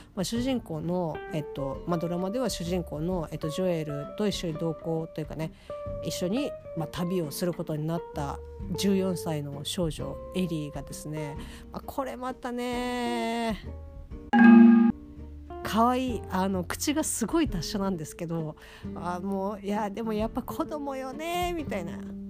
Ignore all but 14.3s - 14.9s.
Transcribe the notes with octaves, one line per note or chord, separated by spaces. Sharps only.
A#3
G#3
F4